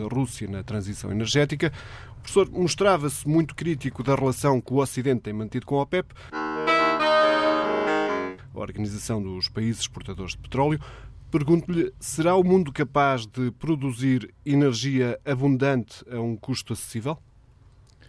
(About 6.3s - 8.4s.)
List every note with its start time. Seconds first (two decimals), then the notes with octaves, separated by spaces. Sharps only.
6.33 D#2
6.56 D#3
6.66 E4
6.77 D#2
6.99 D#2 D#4
7.21 C#3
7.42 D#2
7.64 F#2 G#3
7.86 D#3
8.07 F#2